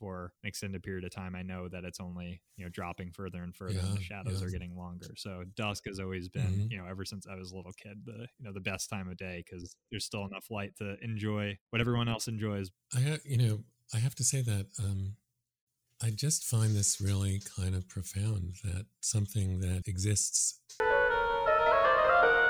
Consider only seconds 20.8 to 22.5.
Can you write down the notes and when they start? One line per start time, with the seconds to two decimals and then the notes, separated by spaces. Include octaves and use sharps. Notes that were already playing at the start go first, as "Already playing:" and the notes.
Already playing: A4 B4
20.90 C#5
21.10 A#4
21.47 A4 D#5
21.60 A#4
21.66 E5
21.73 C#5
21.84 C5 D5
21.97 D#5
22.04 C5
22.10 F5
22.23 A#4 F#5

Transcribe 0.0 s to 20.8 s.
for an extended period of time, I know that it's only, you know, dropping further and further yeah, and the shadows yeah. are getting longer. So dusk has always been, mm-hmm. you know, ever since I was a little kid, the, you know, the best time of day because there's still enough light to enjoy what everyone else enjoys. I you know, I have to say that um, I just find this really kind of profound that something that exists,